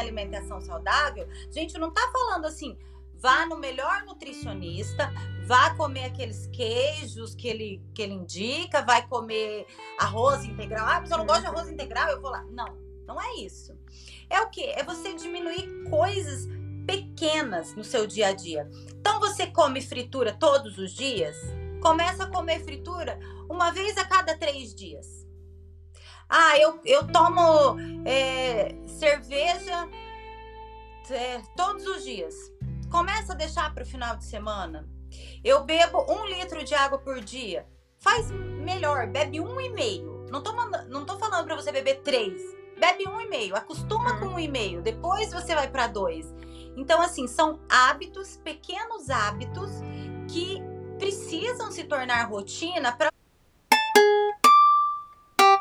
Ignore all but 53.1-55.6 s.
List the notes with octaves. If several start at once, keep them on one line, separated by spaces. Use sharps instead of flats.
A5
G#4
D6
G4